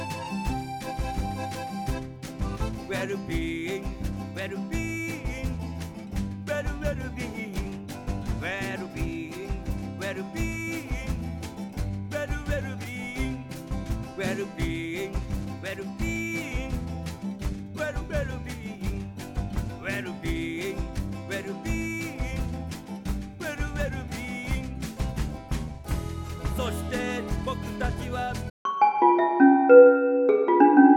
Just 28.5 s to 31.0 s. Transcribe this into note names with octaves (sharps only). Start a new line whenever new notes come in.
C#6
G#5
F4
E5
C#4
B4
G#4
F4
D4
C#4